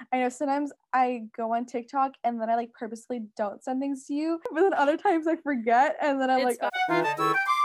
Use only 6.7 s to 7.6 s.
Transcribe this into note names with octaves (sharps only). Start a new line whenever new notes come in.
F#5
E3 D#4 F4
D3 D#5 A5
C#2 D#3 E4 A4 C#6 E6
G5
C6 D6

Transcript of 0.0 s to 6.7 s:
I know sometimes I go on TikTok and then I like purposely don't send things to you, but then other times I forget and then I'm it's like, oh.